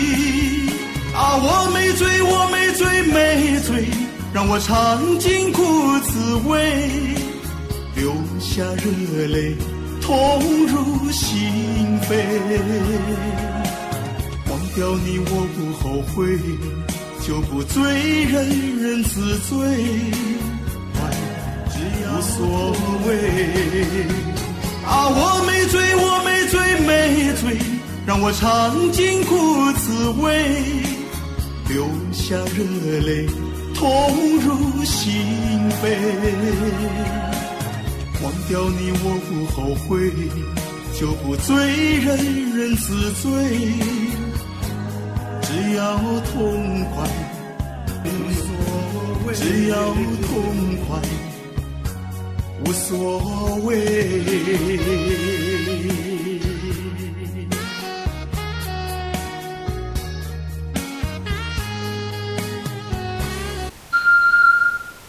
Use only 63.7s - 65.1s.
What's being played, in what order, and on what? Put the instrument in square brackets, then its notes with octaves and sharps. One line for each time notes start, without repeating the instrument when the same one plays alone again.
[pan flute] F6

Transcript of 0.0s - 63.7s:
啊，我没醉，我没醉，没醉，让我尝尽苦滋味，流下热泪，痛入心扉。忘掉你我不后悔，就不醉，人人自醉。无所谓啊！我没醉，我没醉，没醉，让我尝尽苦滋味，流下热泪，痛入心扉。忘掉你我不后悔，就不醉，人人自醉，只要痛快，无所谓，只要痛快。无所谓。